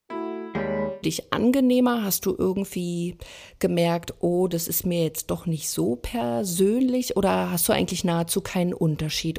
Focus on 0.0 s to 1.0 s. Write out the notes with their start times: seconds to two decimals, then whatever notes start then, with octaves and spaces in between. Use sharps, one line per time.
0.10 A3 E4 F#4
0.55 D#2 G3 G#3 C#5 B5